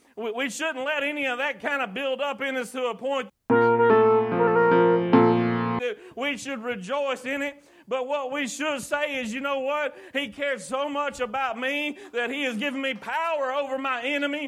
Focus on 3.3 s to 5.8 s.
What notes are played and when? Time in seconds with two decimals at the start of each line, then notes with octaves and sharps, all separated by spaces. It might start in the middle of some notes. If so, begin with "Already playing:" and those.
3.50 A#2 A#4
3.79 A#4
3.90 A3 A4
4.32 F3
4.39 A#4
4.47 A4
4.56 A#4
4.71 F3
5.12 A#2 A4